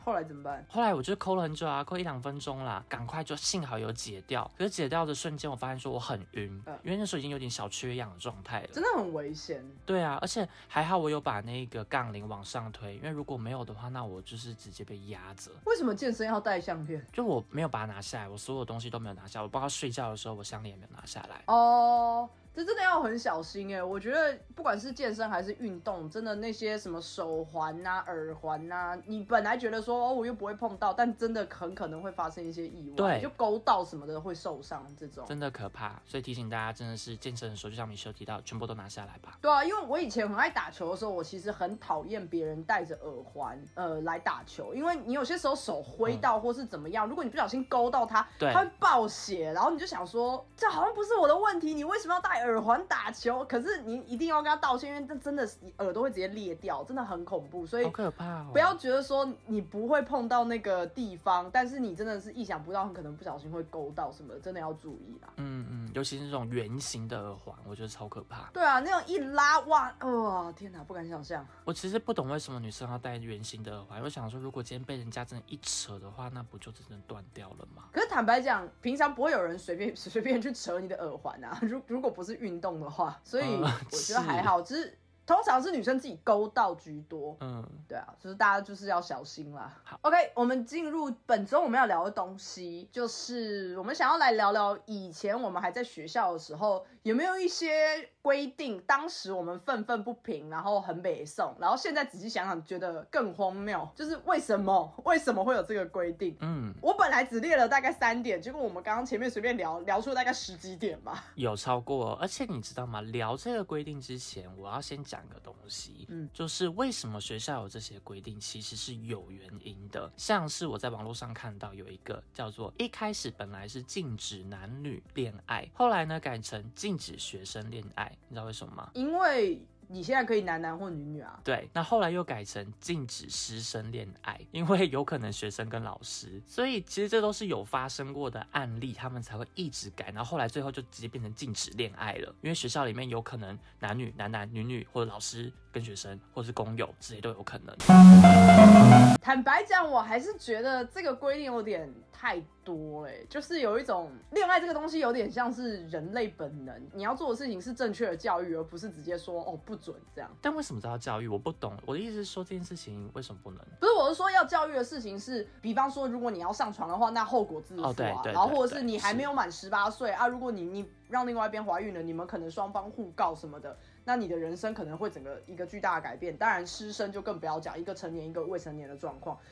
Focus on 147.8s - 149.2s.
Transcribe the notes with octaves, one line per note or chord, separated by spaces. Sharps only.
F#3 F#5
F#2
F5
F#2
F5
G#3 E5
F5
B2
F#5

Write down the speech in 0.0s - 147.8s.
后来怎么办？后来我就抠了很久啊，抠一两分钟啦，赶快就幸好有解掉。可是解掉的瞬间，我发现说我很晕，因为那时候已经有点小缺氧的状态了，真的很危险。对啊，而且还好我有把那个杠铃往上推，因为如果没有的话，那我就是直接被压着。为什么健身要带项链？就我没有把它拿下来，我所有东西都没有拿下，我包括睡觉的时候，我项链也没有拿下来。哦。这真的要很小心哎！我觉得不管是健身还是运动，真的那些什么手环呐、耳环呐，你本来觉得说哦，我又不会碰到，但真的很可能会发生一些意外，对，就勾到什么的会受伤，这种真的可怕。所以提醒大家，真的是健身的时候，就像米修提到，全部都拿下来吧。对啊，因为我以前很爱打球的时候，我其实很讨厌别人戴着耳环呃来打球，因为你有些时候手挥到或是怎么样，如果你不小心勾到它，它会爆血，然后你就想说，这好像不是我的问题，你为什么要戴耳环打球？可是你一定要跟他道歉，因为这真的是耳朵会直接裂掉，真的很恐怖，所以好可怕。不要觉得说你不会碰到那个地方，但是你真的是意想不到，很可能不小心会勾到什么，真的要注意啦。嗯嗯，尤其是这种圆形的耳环，我觉得超可怕。对啊，那种一拉哇，哇，天哪，不敢想象。我其实不懂为什么女生要戴圆形的耳环，我想说，如果今天被人家真的一扯的话，那不就真的断掉了吗？可是坦白讲，平常不会有人随便 随便去扯你的耳环啊。如如果不是运动的话。所以我觉得还好，只是通常是女生自己勾到居多。嗯，对啊，就是大家就是要小心啦。好，OK，我们进入本周我们要聊的东西，就是我们想要来聊聊以前我们还在学校的时候，有没有一些。规定当时我们愤愤不平，然后很北宋，然后现在仔细想想，觉得更荒谬，就是为什么为什么会有这个规定？嗯，我本来只列了大概三点，结果我们刚刚前面随便聊聊出大概十几点吧，有超过。而且你知道吗？聊这个规定之前，我要先讲个东西，嗯，就是为什么学校有这些规定，其实是有原因的。像是我在网络上看到有一个叫做一开始本来是禁止男女恋爱，后来呢改成禁止学生恋爱。你知道为什么吗？因为。你现在可以男男或女女啊？对，那后来又改成禁止师生恋爱，因为有可能学生跟老师，所以其实这都是有发生过的案例，他们才会一直改，然后后来最后就直接变成禁止恋爱了，因为学校里面有可能男女、男男、女女，或者老师跟学生，或者是工友这些都有可能。